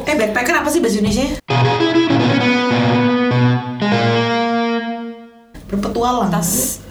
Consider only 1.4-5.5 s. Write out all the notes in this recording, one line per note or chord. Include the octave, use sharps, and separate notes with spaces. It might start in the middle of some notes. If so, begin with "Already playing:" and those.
B2 G#4
G#4
E4
E4
A#2 C#4
B3
C#4
B3
A#2
B2
G#3
A#2 A#3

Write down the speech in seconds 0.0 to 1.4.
Eh backpacker apa sih bahasa Indonesia?